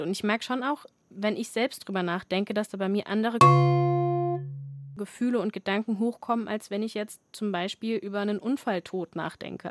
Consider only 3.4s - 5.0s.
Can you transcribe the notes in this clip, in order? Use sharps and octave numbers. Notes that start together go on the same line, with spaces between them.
C#3 F4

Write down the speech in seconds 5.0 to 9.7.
Gefühle und Gedanken hochkommen, als wenn ich jetzt zum Beispiel über einen Unfalltod nachdenke.